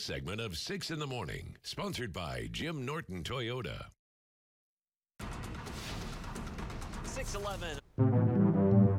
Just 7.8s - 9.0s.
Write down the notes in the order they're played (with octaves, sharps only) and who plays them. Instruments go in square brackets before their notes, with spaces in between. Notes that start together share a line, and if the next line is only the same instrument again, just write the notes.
[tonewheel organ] A2 [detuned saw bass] C3
[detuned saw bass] B2
[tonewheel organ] E3
[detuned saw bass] B2
[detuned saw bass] A2 [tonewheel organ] G3
[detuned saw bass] G2 [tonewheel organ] G3
[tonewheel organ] A2